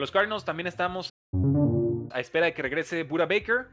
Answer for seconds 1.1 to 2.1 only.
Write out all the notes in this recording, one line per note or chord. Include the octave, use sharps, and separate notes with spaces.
F#2
C#3
D3
A#2